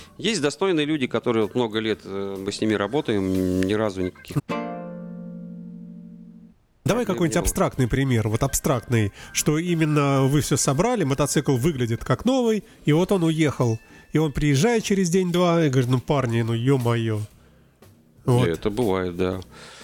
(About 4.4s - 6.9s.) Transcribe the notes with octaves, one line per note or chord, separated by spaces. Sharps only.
F3 A3 A#3 D4 C5 D5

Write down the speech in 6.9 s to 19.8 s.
Давай какой-нибудь абстрактный пример, вот абстрактный, что именно вы все собрали, мотоцикл выглядит как новый, и вот он уехал. И он приезжает через день-два и говорит, ну, парни, ну, ё-моё. Вот. Это бывает, да.